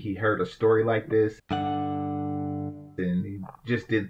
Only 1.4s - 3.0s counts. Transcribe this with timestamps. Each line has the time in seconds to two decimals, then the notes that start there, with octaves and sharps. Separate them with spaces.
1.51 G2 D3 F#5